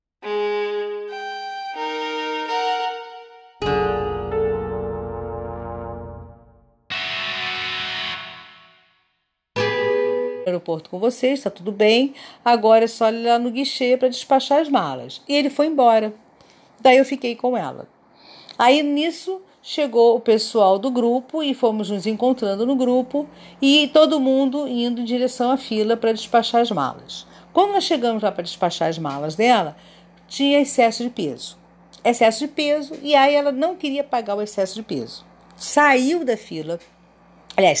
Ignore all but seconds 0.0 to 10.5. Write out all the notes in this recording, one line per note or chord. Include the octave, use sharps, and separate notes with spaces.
G#3
G5
D#4 A#4
A#4 F#5
F1 B1 A#2 D3 F#3 G#4
A4
F#4 E5
B3 G4 G#4